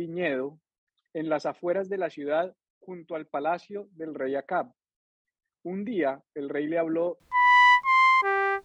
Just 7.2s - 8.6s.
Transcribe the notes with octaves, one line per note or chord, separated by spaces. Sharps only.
B5
C6
G4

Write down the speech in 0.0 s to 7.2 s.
viñedo en las afueras de la ciudad junto al palacio del rey Acab. Un día el rey le habló